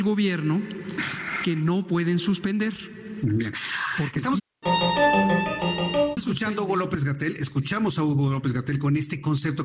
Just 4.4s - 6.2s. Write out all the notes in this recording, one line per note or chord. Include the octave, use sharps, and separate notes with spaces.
F3 A#5
F3
D4 A5
G2
F3 A5
D#4
F2 A#5
F2
D4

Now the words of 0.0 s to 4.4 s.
gobierno que no pueden suspender. Porque estamos